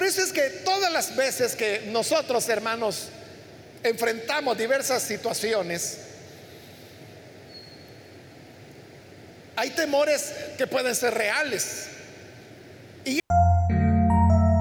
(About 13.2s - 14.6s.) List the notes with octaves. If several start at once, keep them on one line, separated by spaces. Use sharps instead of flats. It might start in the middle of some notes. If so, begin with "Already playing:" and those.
F2 F5
D3 F#3 A3
F2 A#5
E5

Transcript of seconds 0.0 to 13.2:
eso es que todas las veces que nosotros, hermanos, enfrentamos diversas situaciones, hay temores que pueden ser reales y